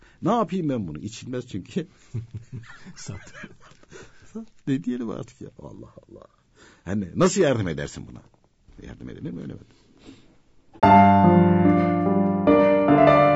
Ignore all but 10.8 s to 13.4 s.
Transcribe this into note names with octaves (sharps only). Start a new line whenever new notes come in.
G2 F5 A5
F3
D4
G3
D4 A#4 D5
D3 F5
E5
D5 F5